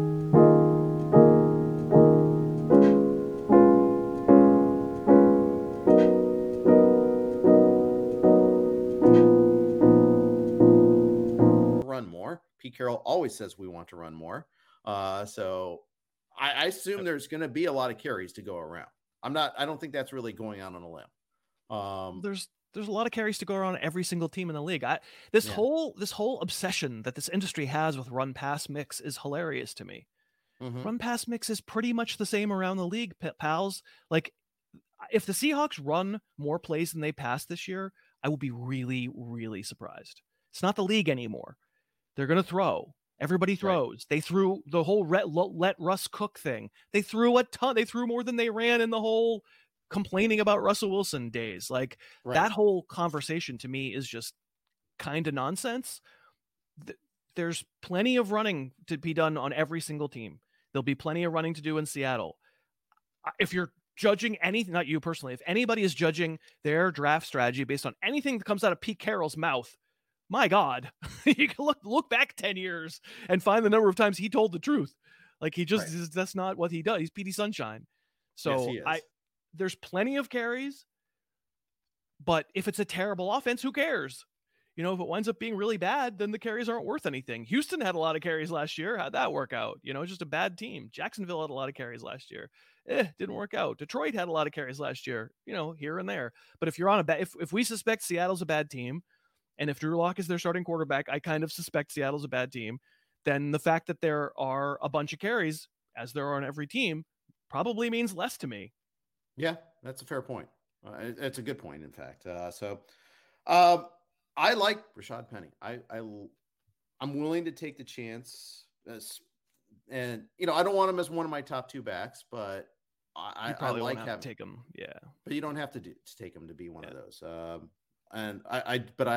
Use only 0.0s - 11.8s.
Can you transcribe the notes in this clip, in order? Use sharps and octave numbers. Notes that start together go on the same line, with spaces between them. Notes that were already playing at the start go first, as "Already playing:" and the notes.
Already playing: D#3 G#4
D#3 A#3 F4 G#4 D#5
D#3 A#3 F4 G#4 D#5
D#3 A#3 F4 G#4 D#5
G#3 C#4 F4 B4
G#3 C#4 F4 B4
G#3 C#4 F4 B4
G#3 C#4 F4 B4
F#3 B3 D#4 A#4 D#5
F#3 B3 D#4 A#4 D#5
F#3 B3 D#4 A#4 D#5
F#3 B3 D#4 A#4 D#5
A#2 F3 B3 D#4
A#2 F3 B3 D#4
A#2 F3 B3 D#4
A#2 F3 B3 D#4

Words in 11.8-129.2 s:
run more. Pete Carroll always says we want to run more. Uh, so I, I assume there's going to be a lot of carries to go around. I'm not, I don't think that's really going out on a limb. Um, there's, there's a lot of carries to go around every single team in the league. I, this yeah. whole, this whole obsession that this industry has with run pass mix is hilarious to me. Mm-hmm. Run pass mix is pretty much the same around the league, pals. Like if the Seahawks run more plays than they pass this year, I will be really, really surprised. It's not the league anymore. They're going to throw. Everybody throws. Right. They threw the whole let, let Russ cook thing. They threw a ton. They threw more than they ran in the whole complaining about Russell Wilson days. Like right. that whole conversation to me is just kind of nonsense. There's plenty of running to be done on every single team. There'll be plenty of running to do in Seattle. If you're judging anything, not you personally, if anybody is judging their draft strategy based on anything that comes out of Pete Carroll's mouth, my God, you can look look back 10 years and find the number of times he told the truth. Like he just right. that's not what he does. He's Petey Sunshine. So yes, I there's plenty of carries, but if it's a terrible offense, who cares? You know, if it winds up being really bad, then the carries aren't worth anything. Houston had a lot of carries last year. How'd that work out? You know, just a bad team. Jacksonville had a lot of carries last year. Eh, didn't work out. Detroit had a lot of carries last year, you know, here and there. But if you're on a bad, if, if we suspect Seattle's a bad team, and if Drew Lock is their starting quarterback, I kind of suspect Seattle's a bad team, then the fact that there are a bunch of carries, as there are on every team, probably means less to me. Yeah, that's a fair point. Uh, it's a good point, in fact. Uh, so, uh, I like Rashaad Penny. I, I I'm willing to take the chance. As, and you know, I don't want him as one of my top two backs, but I, I like having take him. Yeah, but you don't have to, do, to take him to be one yeah. of those. Um, and I, I, but I,